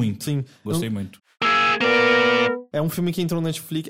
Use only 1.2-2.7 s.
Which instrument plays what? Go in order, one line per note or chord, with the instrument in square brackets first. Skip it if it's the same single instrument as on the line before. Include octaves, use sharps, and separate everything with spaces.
[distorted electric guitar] A#3 G#4 [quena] E6
[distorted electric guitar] A#3 D5 [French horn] B3 [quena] A#4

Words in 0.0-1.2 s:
muito. Sim. Gostei É um- muito.